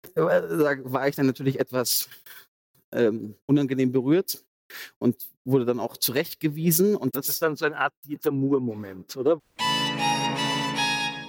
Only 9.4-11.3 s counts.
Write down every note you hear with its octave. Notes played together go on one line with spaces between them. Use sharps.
D2 C#3 E3 A5 B5
G#5 A#5
A5 B5
G#5 A#5